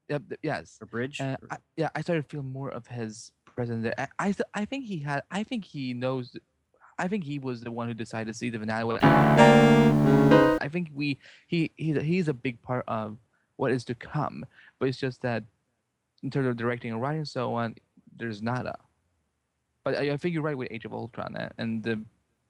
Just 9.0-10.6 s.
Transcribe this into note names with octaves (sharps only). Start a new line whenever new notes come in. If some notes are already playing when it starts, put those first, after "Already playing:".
D2 C#3 E3
A#3 D5 G5 A#5
C#3
D#4 B4 C5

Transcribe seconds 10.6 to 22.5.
I think we he he's a, he's a big part of what is to come. But it's just that in terms of directing and writing and so on, there's nada. But I, I think you're right with Age of Ultron, and the,